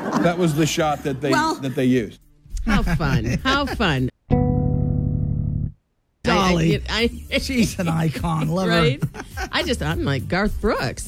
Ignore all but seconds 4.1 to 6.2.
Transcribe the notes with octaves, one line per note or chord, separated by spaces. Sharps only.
D1 G1 B3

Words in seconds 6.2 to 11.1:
I- I- Dolly. I, She's an icon. Love her. right? her. I just, I'm like Garth Brooks.